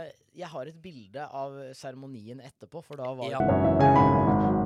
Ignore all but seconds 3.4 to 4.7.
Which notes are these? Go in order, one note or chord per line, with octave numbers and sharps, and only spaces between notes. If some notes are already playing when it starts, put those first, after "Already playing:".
Already playing: G#1 C#3 E3 E5 F#5
F#2 C#5
E3 E5
C#3 G#5
G#1 B5
F#2
G#1
F#3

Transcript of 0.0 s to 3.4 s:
jeg har et bilde av seremonien etterpå, for da var Ja.